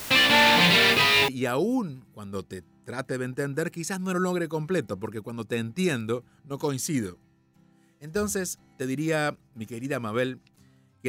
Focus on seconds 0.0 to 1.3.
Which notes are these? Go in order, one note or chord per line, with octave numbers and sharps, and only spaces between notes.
C4 D5
A#3 D4
D3 F3
G3 A#3
G#4 B5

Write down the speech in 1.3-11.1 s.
y aún cuando te trate de entender quizás no lo logre completo, porque cuando te entiendo no coincido. Entonces te diría, mi querida Mabel, que